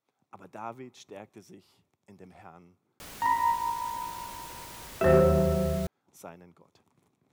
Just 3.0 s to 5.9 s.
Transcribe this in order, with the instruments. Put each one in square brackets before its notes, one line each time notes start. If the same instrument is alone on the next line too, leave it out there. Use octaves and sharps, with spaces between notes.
[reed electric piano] A#5 B5
[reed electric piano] D#2 F#3 E5 [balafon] G4 C5